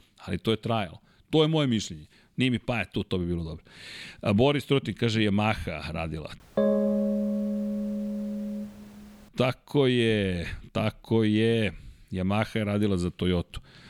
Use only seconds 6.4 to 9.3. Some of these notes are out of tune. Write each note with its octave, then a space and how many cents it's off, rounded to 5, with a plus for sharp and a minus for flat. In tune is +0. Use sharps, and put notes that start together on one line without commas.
G#3 +0 C#5 -5